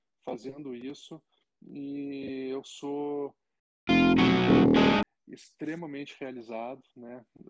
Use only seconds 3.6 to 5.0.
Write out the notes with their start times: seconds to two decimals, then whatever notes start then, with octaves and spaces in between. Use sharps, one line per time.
3.89 F1 F4
4.18 B2 F#3 F#4
4.47 D#1
4.76 G#3 D4 D#4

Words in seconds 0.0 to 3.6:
fazendo isso e eu sou